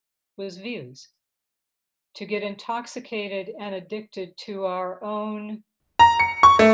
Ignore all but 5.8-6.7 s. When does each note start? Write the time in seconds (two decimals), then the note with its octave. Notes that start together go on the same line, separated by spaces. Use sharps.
5.99 A#5
6.19 C#7
6.43 C#6
6.59 A3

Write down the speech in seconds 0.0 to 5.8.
was views. To get intoxicated and addicted to our own